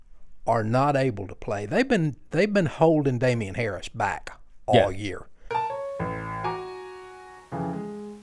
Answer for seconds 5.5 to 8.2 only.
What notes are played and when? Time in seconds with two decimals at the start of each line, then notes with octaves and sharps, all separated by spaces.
5.51 A#4 A5
5.70 C#5
6.00 A1
6.44 F#4 G#5 A#5 D6
7.52 F2 C#3 E3
7.73 G#3